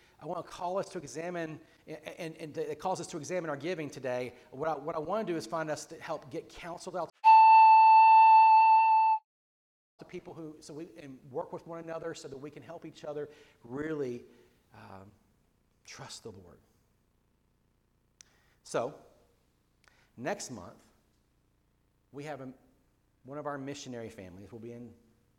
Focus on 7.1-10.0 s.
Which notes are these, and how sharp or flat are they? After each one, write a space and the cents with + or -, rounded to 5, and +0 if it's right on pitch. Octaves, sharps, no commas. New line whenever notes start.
A5 +10